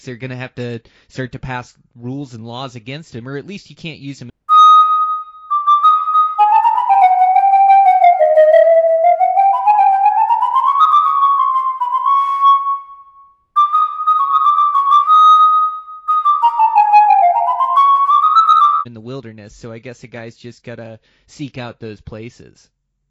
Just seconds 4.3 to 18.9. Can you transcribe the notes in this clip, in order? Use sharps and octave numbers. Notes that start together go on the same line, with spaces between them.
D#6
D6
D6
D#6
D#6
G#5
A5
A#5
B5
G5
F#5
F#5
G5
G5
G5
F#5
F5
D#5
D#5
E5
E5
E5
F5
F#5
G5
B5
G#5
G5
G5
G#5
A5
A#5
B5
C6
C#6
D#6
D6
C#6
C#6
C6
C6
B5
C6
C#6
D6
D#6
D#6
C#6
D#6
D6
D6
C#6
D6
D#6
D#6
D6
A#5
A5
G#5
G#5
G5
F5
A#5
B5
C6
C#6
C#6
C#6
D6
D#6
E6
D#6
D6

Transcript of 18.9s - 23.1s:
in the wilderness. So I guess the guys just got to seek out those places.